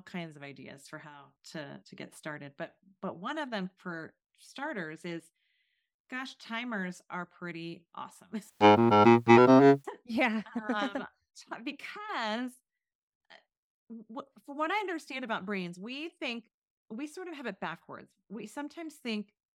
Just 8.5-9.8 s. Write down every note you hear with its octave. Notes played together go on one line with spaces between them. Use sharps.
G#2
A#2
G#2
A#2
A#2
B2
C3
C#3